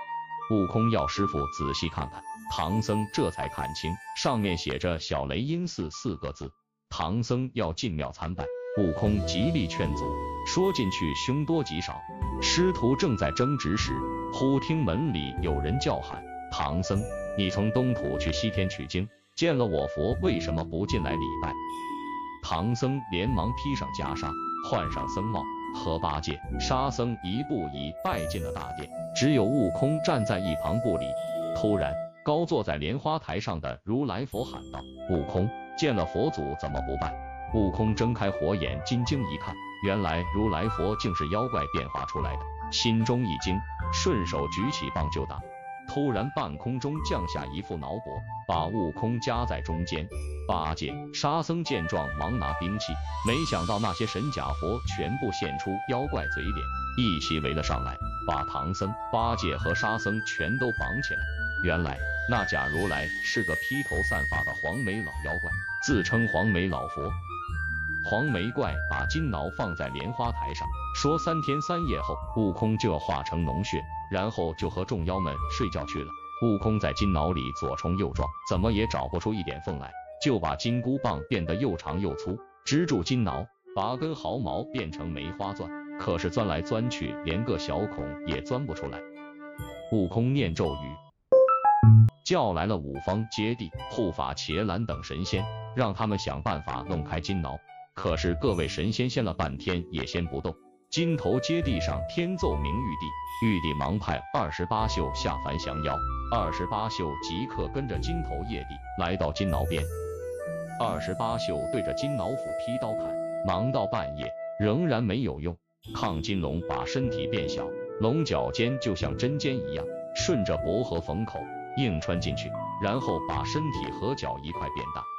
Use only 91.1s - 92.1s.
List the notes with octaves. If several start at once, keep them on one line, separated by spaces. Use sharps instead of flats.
C5
E6
G#5
A2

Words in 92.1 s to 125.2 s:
叫来了五方揭谛、护法伽蓝等神仙，让他们想办法弄开金挠。可是各位神仙仙了半天也仙不动，金头接地上天奏明玉帝，玉帝忙派二十八宿下凡降妖，二十八宿即刻跟着金头夜帝来到金挠边，二十八宿对着金挠斧劈刀砍，忙到半夜仍然没有用，亢金龙把身体变小，龙角尖就像针尖一样，顺着薄荷缝口硬穿进去，然后把身体和脚一块变大。